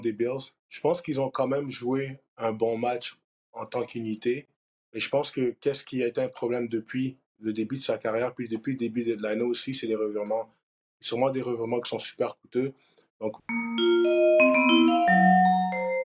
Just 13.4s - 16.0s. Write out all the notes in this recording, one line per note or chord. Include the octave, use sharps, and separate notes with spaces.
A#3
F4
D#5
C4
B3
E4
F5
F#3
A#5
C5